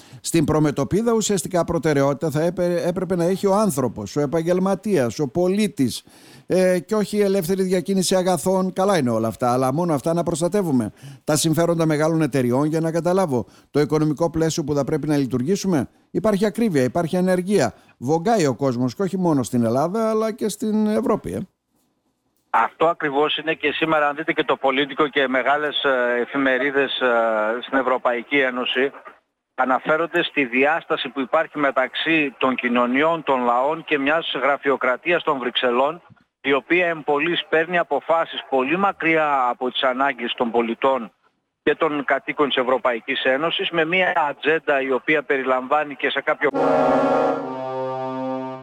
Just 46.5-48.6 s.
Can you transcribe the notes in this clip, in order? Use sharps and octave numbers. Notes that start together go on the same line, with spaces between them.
C3 D#3 B3 C#4
C3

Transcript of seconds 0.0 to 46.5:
στην προμετωπίδα ουσιαστικά προτεραιότητα θα έπρεπε να έχει ο άνθρωπος, ο επαγγελματίας, ο πολίτης ε, και όχι η ελεύθερη διακίνηση αγαθών. Καλά είναι όλα αυτά, αλλά μόνο αυτά να προστατεύουμε. Τα συμφέροντα μεγάλων εταιριών για να καταλάβω το οικονομικό πλαίσιο που θα πρέπει να λειτουργήσουμε. Υπάρχει ακρίβεια, υπάρχει ανεργία. Βογκάει ο κόσμος και όχι μόνο στην Ελλάδα αλλά και στην Ευρώπη. Ε. Αυτό ακριβώς είναι και σήμερα αν δείτε και το πολίτικο και μεγάλες ε, εφημερίδες ε, στην Ευρωπαϊκή Ένωση αναφέρονται στη διάσταση που υπάρχει μεταξύ των κοινωνιών, των λαών και μιας γραφειοκρατίας των Βρυξελών η οποία εμπολής παίρνει αποφάσεις πολύ μακριά από τις ανάγκες των πολιτών και των κατοίκων της Ευρωπαϊκής Ένωσης με μια ατζέντα η οποία περιλαμβάνει και σε κάποιο